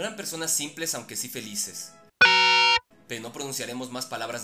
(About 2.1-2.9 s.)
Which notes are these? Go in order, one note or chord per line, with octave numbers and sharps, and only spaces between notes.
B4 A#5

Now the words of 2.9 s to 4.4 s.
pero no pronunciaremos más palabras